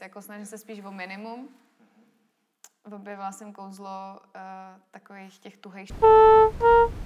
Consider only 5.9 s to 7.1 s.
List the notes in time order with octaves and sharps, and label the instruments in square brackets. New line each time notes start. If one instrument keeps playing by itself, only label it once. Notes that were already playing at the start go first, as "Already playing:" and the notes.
[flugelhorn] A4
A#4